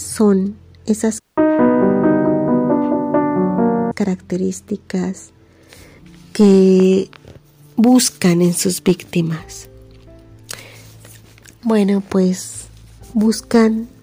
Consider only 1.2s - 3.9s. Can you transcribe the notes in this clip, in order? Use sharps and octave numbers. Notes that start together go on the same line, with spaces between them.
D#4
B3
G3
D#4
D#4
B3
D4
D4
D4
F#3
A#3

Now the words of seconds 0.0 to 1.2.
son esas